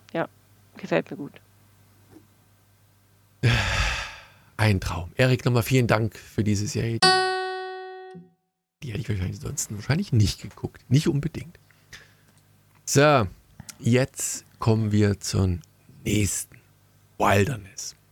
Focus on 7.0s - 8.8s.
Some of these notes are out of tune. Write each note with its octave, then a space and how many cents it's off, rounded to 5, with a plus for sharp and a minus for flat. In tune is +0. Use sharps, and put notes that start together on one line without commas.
F#4 +20